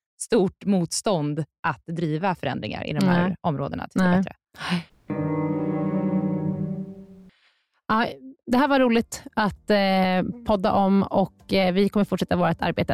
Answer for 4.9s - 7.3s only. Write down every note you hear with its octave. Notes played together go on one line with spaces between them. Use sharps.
G2 D#3 F#3 G3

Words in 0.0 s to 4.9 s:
stort motstånd att driva förändringar i de här Nej. områdena till det bättre.